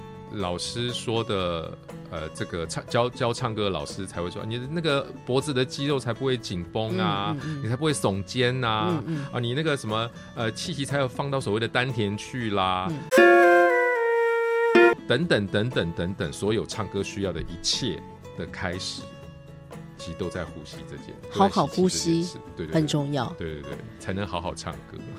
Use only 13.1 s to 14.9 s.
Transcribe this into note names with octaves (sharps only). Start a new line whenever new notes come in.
C5
F4 C#5
C5
B4
A#4
F4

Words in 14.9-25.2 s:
等等等等等等，所有唱歌需要的一切的开始，其实都在呼吸这件，好好呼吸对对对很重要，对对对，才能好好唱歌。